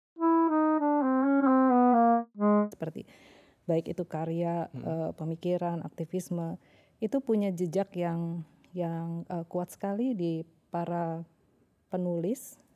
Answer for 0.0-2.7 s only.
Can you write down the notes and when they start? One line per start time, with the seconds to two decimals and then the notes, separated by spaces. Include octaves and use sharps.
0.19 E4
0.49 D#4
0.80 D4
1.02 C4
1.25 C#4
1.42 C#4
1.47 C4
1.70 B3
1.93 A#3
2.37 G#3